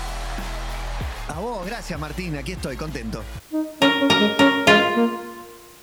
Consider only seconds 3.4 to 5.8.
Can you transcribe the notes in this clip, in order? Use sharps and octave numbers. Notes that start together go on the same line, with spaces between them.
D#4
C#4 A#4
C#4
A#4
G#3
C#4 A#4
G#3 F4
A#3